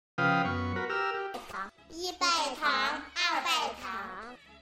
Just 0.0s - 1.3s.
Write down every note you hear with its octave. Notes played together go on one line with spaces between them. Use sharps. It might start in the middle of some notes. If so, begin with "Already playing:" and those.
C#3 F3 B4 F5 G5 D#6
F#2 B3 C#6
F#4 A#4 B4
G4 A#4 E6 F6
G4